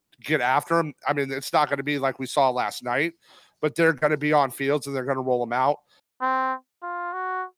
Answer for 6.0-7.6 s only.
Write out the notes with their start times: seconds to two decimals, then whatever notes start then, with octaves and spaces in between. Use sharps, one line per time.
6.21 C4
6.83 F4
7.13 F#4